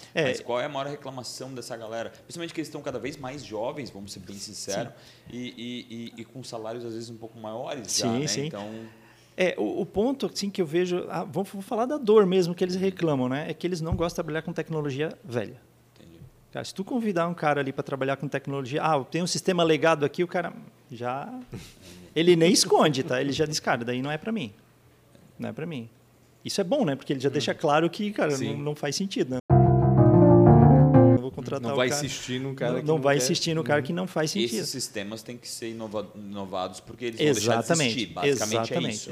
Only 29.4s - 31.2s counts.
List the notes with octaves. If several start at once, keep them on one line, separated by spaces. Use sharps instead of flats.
C2 F4
C2
C2
A#2 D#4
F3
D4
A#2
D2 A#3
D2
C4
D3
A#2 C4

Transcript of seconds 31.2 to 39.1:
Eu vou contratar Não o vai cara. insistir num cara não, que não não vai quer. insistir no cara que não faz sentido. Esses sistemas têm que ser inova- inovados porque eles vão deixar de Exatamente, existir. Basicamente exatamente, é isso.